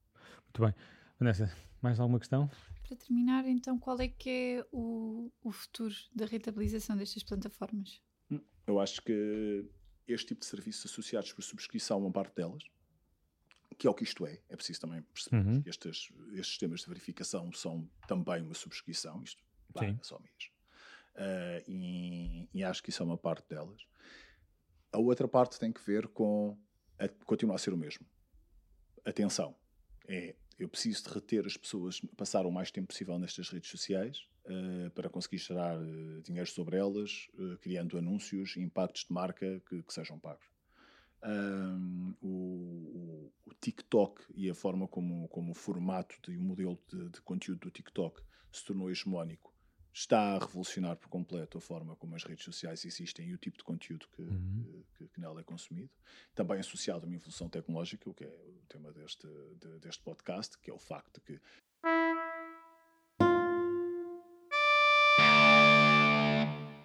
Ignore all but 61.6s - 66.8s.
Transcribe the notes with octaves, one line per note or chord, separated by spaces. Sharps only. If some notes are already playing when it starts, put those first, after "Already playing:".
E4
F4
D5
D2